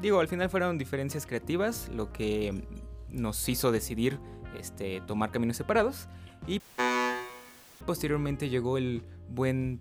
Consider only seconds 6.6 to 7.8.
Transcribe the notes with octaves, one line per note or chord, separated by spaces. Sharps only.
B2